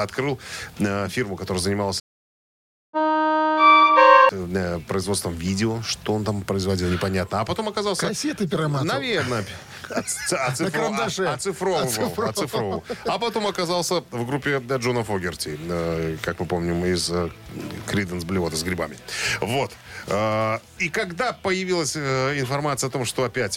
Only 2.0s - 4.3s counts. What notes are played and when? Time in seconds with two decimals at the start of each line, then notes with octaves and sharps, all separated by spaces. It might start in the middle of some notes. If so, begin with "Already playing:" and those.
2.95 D#4
3.59 D6
3.96 C5 C#5 A#5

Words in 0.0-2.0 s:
открыл э, фирму, которая занималась